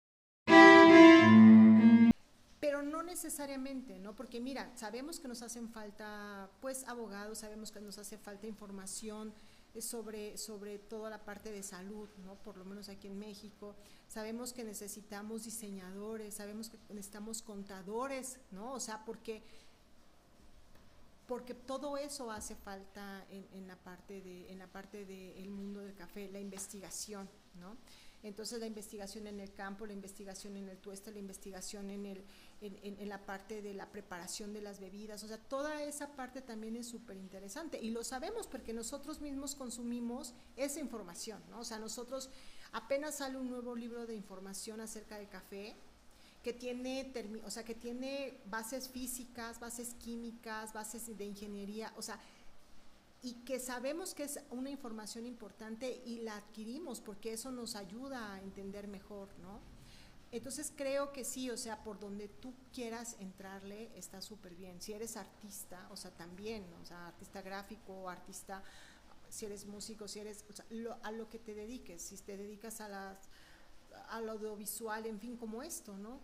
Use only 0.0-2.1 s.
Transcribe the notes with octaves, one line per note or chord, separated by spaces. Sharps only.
E4 G4
E4 F4
A2
A#3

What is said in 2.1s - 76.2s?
pero no necesariamente, ¿no? Porque mira, sabemos que nos hacen falta, pues, abogados, sabemos que nos hace falta información eh, sobre, sobre toda la parte de salud, ¿no? Por lo menos aquí en México. Sabemos que necesitamos diseñadores, sabemos que necesitamos contadores, ¿no? O sea, porque porque todo eso hace falta en, en la parte de en la parte del mundo del café, la investigación, ¿no? Entonces la investigación en el campo, la investigación en el tueste, la investigación en, el, en, la parte de la preparación de las bebidas, o sea, toda esa parte también es súper interesante y lo sabemos porque nosotros mismos consumimos esa información, ¿no? O sea, nosotros apenas sale un nuevo libro de información acerca del café, que tiene, o sea, que tiene bases físicas, bases químicas, bases de ingeniería, o sea, y que sabemos que es una información importante y la adquirimos porque eso nos ayuda a entender mejor, ¿no? Entonces creo que sí, o sea, por donde tú quieras entrarle está súper bien. Si eres artista, o sea, también, o sea, artista gráfico, artista, si eres músico, si eres, o sea, a lo que te dediques, si te dedicas a las al audiovisual, en fin, como esto, ¿no?